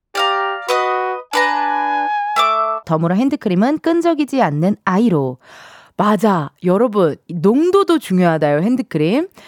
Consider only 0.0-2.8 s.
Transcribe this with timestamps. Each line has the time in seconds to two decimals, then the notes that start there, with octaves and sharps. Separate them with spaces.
0.15 G4 D5 F5 A#5
0.68 F#4 B4 D#5 D#6
1.33 D4 B4 G#5 A#5
2.36 A3 E5 D6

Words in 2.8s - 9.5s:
덤으로 핸드크림은 끈적이지 않는 아이로. 맞아. 여러분, 농도도 중요하다요, 핸드크림.